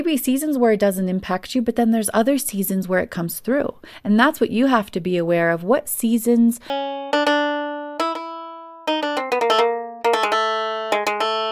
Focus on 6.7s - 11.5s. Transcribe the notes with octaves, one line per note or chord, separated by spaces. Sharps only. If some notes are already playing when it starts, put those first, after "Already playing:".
Already playing: C#4
D4
D4
E4
E4
D#4
D4
C4
B3
A#3
A3
A#3
A#3
A3
G#3
A3
G#3
G#3
A3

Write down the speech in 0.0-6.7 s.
be seasons where it doesn't impact you, but then there's other seasons where it comes through. And that's what you have to be aware of. What seasons